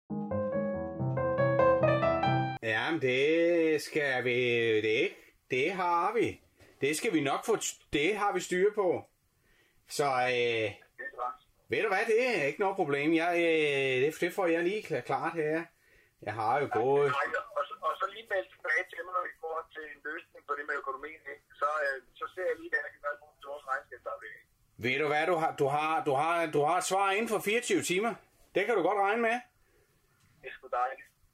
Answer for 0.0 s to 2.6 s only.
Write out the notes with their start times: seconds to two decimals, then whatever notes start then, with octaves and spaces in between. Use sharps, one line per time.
0.10 D#3 G#3
0.31 G#2 C5
0.52 D#3 G#3 C#5
0.74 E2
0.95 C3 E3
1.16 E2 C5
1.38 C3 E3 C#5
1.59 E2 C5
1.81 C3 E3 D#5
1.88 D5
2.02 E2 E5
2.23 C3 E3 G5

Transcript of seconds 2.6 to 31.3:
Jamen, det skal vi... Det, det har vi. Det skal vi nok få... Det har vi styr på. Så øh, er ved du hvad, det er ikke noget problem. Jeg, øh, det, det får jeg lige klar- klart her. Jeg har jo gået... Og, så, og så lige melde tilbage til mig i forhold til en løsning på det med økonomien. Ikke? Så, øh, så ser jeg lige, hvad jeg kan gøre til vores regnskabsafdeling. Ved du hvad, du har, du har, du har, du har et svar inden for 24 timer. Det kan du godt regne med. Det er sgu dejligt.